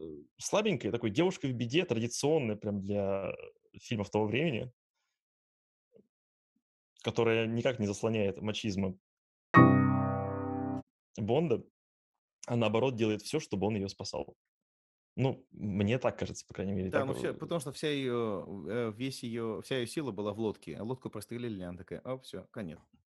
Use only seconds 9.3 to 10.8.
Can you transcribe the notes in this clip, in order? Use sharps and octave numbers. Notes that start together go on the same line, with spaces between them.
G2 C3 C#6 D#6 A#6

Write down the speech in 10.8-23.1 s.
Бонда, а наоборот делает все, чтобы он ее спасал. Ну, мне так кажется, по крайней мере. Да, ну все, э, потому что вся ее, э, весь ее, вся ее сила была в лодке. А лодку прострелили, она такая, о, все, конец.